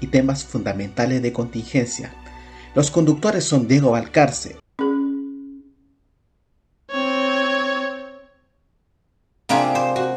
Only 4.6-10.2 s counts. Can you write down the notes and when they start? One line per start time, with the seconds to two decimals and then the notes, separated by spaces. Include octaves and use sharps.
4.79 C#4 G#4
6.91 C4 C#5
9.49 C3 A#3 D4 F4 G4 G#4
9.75 C5
9.96 F#4